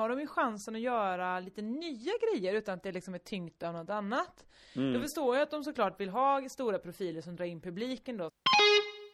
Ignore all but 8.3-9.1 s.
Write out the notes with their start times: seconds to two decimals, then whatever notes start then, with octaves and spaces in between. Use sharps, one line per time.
8.47 C6
8.53 G#5
8.59 G#4